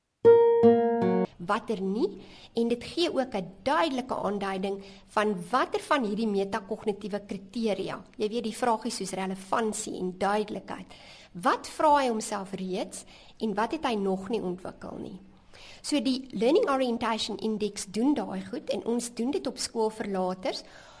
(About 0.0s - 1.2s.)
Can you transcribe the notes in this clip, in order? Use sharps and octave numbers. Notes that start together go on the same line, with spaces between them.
A#4
A#3
F#3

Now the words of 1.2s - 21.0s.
watter nie en dit gee ook 'n duidelike aanduiding van watter van hierdie metakognitiewe kriteria. Jy weet die vragies soos relevantie en duidelikheid. Wat vra hy homself reeds en wat het hy nog nie ontwikkel nie? So die Learning Orientation Index doen daai goed en ons doen dit op skool vir laters